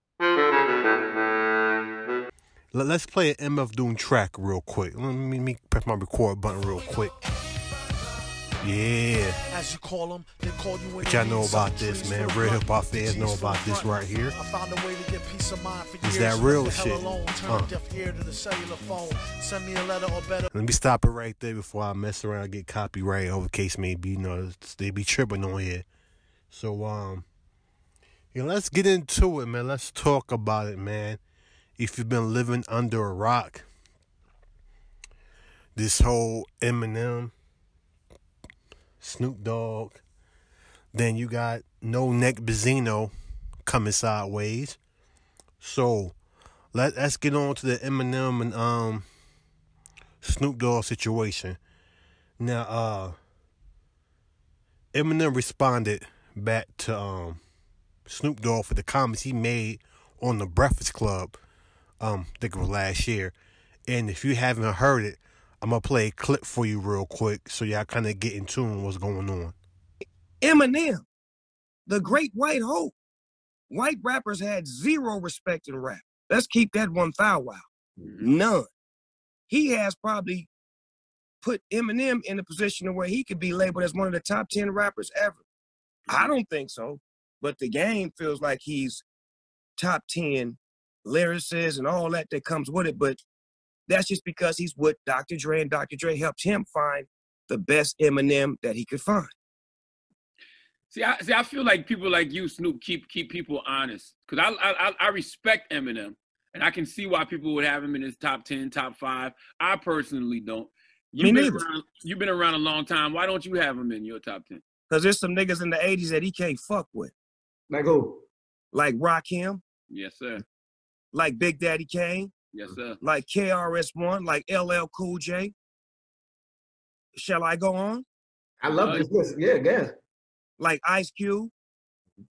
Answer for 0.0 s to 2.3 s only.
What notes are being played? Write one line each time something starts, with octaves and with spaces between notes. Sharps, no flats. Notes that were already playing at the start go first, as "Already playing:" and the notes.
F3
D3
C#3
B2
A2
A2
B2